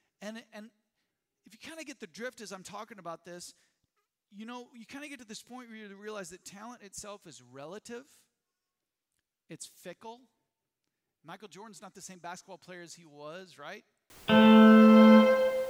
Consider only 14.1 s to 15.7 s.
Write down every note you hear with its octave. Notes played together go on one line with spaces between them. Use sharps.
A3 C5